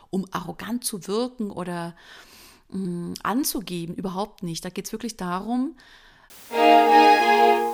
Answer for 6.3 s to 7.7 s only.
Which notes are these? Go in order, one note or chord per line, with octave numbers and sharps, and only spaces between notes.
A#3 D#4 G#4 F5
A#3 D#4 G#4 G#5
A#3 F4 G#4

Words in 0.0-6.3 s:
um arrogant zu wirken oder anzugeben, überhaupt nicht. Da geht es wirklich darum,